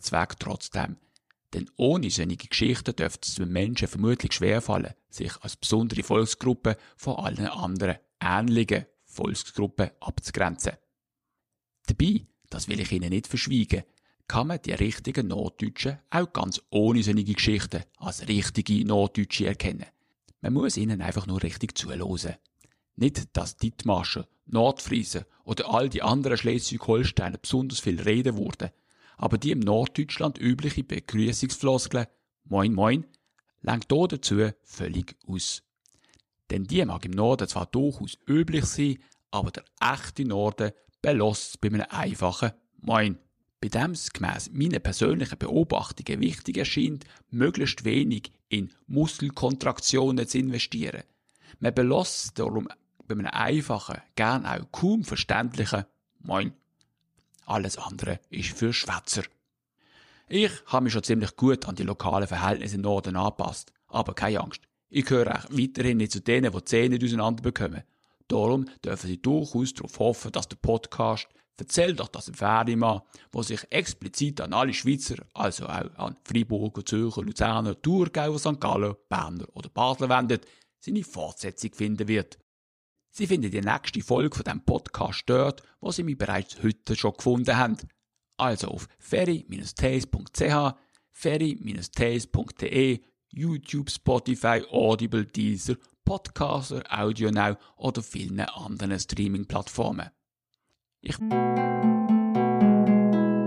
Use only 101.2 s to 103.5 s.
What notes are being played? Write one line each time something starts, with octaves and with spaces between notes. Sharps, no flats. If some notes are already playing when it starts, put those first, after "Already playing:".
Already playing: A3
B2
C4
A3
A3
B2
G#3
G#3
E4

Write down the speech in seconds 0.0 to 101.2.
Zweck trotzdem. Denn ohne solche Geschichten dürfte es den Menschen vermutlich schwerfallen, sich als besondere Volksgruppe von allen anderen ähnlichen Volksgruppen abzugrenzen. Dabei, das will ich Ihnen nicht verschweigen, kann man die richtigen Norddeutschen auch ganz ohne solche Geschichten als richtige Norddeutsche erkennen. Man muss ihnen einfach nur richtig zuhören. Nicht, dass Dittmarscher, Nordfriesen oder all die anderen Schleswig-Holsteiner besonders viel reden wurden, aber die im Norddeutschland übliche Begrüßungsfloskel Moin Moin langt hier dazu völlig aus. Denn die mag im Norden zwar durchaus üblich sein, aber der echte Norden belässt bei einem einfachen Moin. Bei dem es gemäss meinen persönlichen Beobachtungen wichtig erscheint, möglichst wenig in Muskelkontraktionen zu investieren. Man belässt darum bei einem einfachen, gern auch kaum verständlichen Moin. Alles andere ist für Schwätzer. Ich habe mich schon ziemlich gut an die lokalen Verhältnisse im Norden angepasst. Aber keine Angst. Ich gehöre auch weiterhin nicht zu denen, die Zähne auseinander bekommen. Darum dürfen Sie durchaus darauf hoffen, dass der Podcast Erzählt doch das im Fernsehmann, wo sich explizit an alle Schweizer, also auch an Freiburger, Zürcher, Luzerner, Thurgauer, St. Gallen, Berner oder Basler wendet, seine Fortsetzung finden wird. Sie finden die nächste Folge von dem Podcast dort, wo Sie mich bereits heute schon gefunden haben. Also auf ferry-tales.ch, ferry-tales.de, YouTube, Spotify, Audible, Deezer, Podcaster, AudioNow oder vielen anderen Streaming-Plattformen. Ich